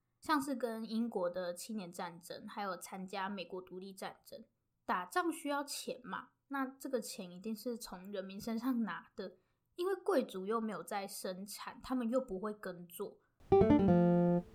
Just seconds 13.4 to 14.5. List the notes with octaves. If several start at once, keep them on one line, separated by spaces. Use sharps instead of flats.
G4
A3
D4
G3
F3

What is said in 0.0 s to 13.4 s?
像是跟英国的七年战争，还有参加美国独立战争。打仗需要钱嘛，那这个钱一定是从人民身上拿的，因为贵族又没有在生产，他们又不会耕作。